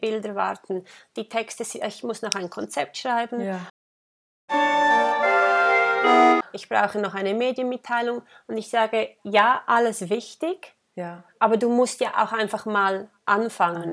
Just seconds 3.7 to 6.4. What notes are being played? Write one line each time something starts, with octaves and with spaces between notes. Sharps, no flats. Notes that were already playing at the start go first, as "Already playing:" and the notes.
D4 C#5 A5
A#3 D5 G5
G4 C5 F5
A#4
B3 E4 G#4